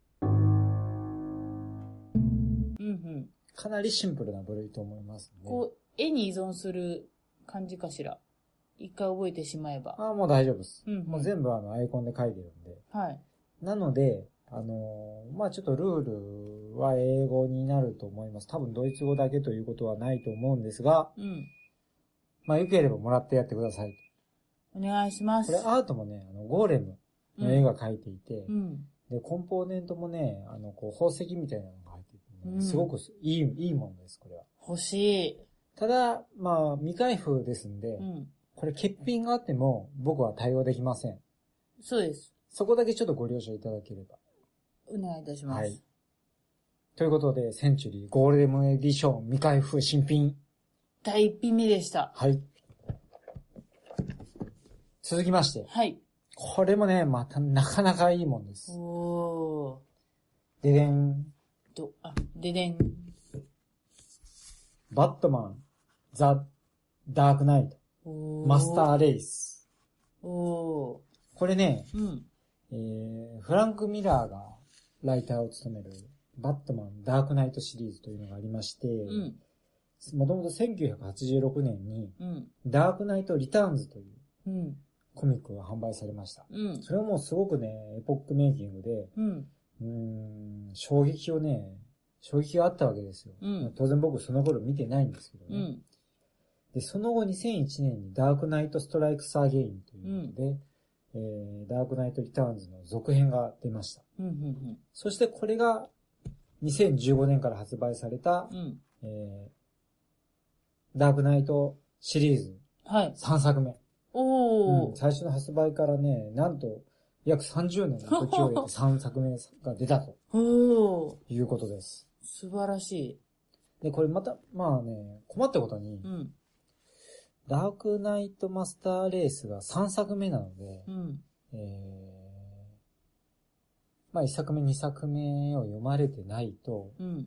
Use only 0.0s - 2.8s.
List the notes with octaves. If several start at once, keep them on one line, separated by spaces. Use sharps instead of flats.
G#1
C#2 B2 A3